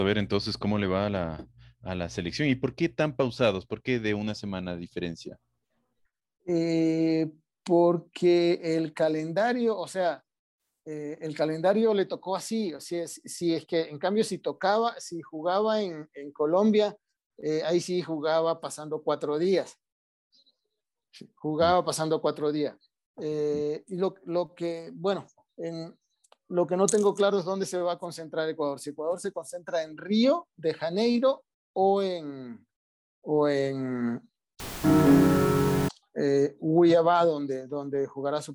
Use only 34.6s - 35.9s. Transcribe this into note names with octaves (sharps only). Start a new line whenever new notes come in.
F#2 D#3
C#3 F#3 C#4